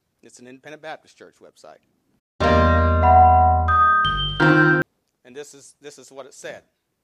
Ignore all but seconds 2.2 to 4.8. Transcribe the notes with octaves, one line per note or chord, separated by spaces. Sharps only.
E2 G3 A#3 D#5 C6
E5 F#5 B5
D#6 G6
G1 G7
D#3 C4 F4 F6 G6